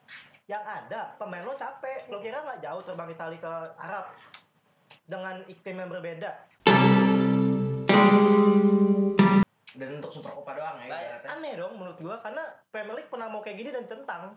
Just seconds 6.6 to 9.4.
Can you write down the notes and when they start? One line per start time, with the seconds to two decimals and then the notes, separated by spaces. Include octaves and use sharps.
6.67 C2 F#2 G3 A4
7.89 G3 G#3
9.19 G3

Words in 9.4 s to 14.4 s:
Dan untuk Super Copa doang ya ibaratnya. Aneh dong menurut gua karena Premier League pernah mau kayak gini dan tentang.